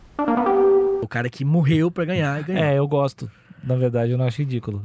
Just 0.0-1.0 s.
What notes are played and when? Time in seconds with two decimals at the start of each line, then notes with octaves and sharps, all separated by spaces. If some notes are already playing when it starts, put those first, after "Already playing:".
0.19 D4
0.28 A#3
0.37 B3
0.46 G4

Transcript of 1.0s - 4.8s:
o cara que morreu pra ganhar e ganhou. É, eu gosto. Na verdade, eu não acho ridículo.